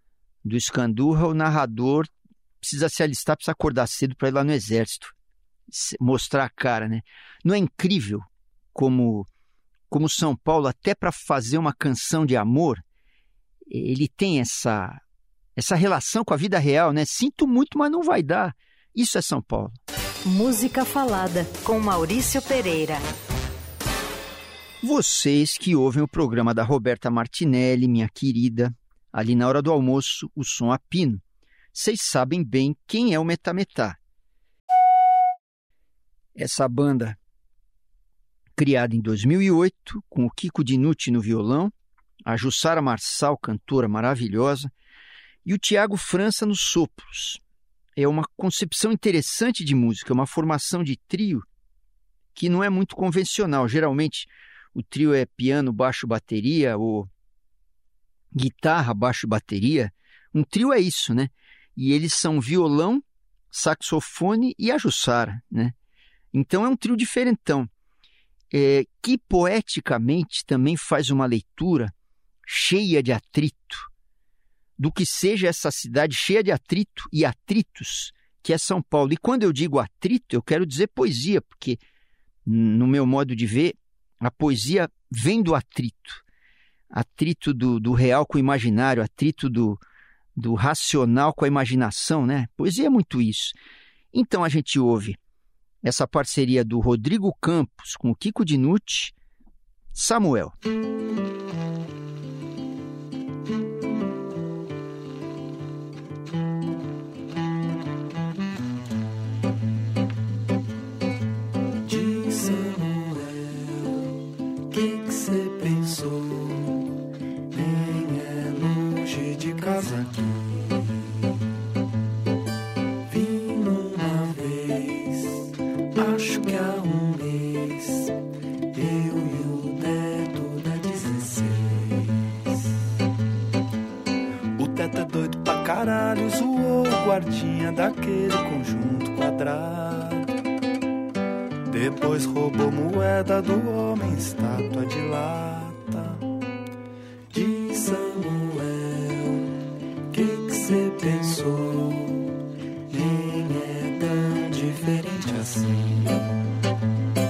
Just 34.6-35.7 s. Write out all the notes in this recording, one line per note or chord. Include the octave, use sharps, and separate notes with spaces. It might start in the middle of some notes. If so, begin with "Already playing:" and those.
F#5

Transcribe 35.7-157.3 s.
Essa banda, criada em 2008, com o Kiko Dinucci no violão, a Jussara Marçal, cantora maravilhosa, e o Tiago França nos sopros. É uma concepção interessante de música, uma formação de trio que não é muito convencional. Geralmente o trio é piano, baixo, bateria ou guitarra, baixo bateria. Um trio é isso, né? E eles são violão, saxofone e a Jussara, né? Então é um trio diferentão, é, que poeticamente também faz uma leitura cheia de atrito do que seja essa cidade cheia de atrito e atritos que é São Paulo. E quando eu digo atrito, eu quero dizer poesia, porque no meu modo de ver, a poesia vem do atrito. Atrito do, do real com o imaginário, atrito do, do racional com a imaginação, né? Poesia é muito isso. Então a gente ouve essa parceria do Rodrigo Campos com o Kiko Dinucci, Samuel. Casa aqui. Vim uma vez, acho que há um mês. Eu e o neto da 16. O teto é doido pra caralho, zoou o guardinha daquele conjunto quadrado. Depois roubou moeda do homem, estátua de lata. Que que cê pensou? Nem é tão diferente assim.